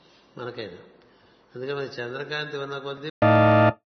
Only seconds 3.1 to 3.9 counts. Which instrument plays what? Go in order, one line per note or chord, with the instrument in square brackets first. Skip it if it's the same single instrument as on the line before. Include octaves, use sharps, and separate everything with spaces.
[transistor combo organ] A2 D#4 D5 D#5 F5 A5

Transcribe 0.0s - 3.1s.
మనకైనా. అందుకే మన చంద్రకాంతి ఉన్న కొద్దీ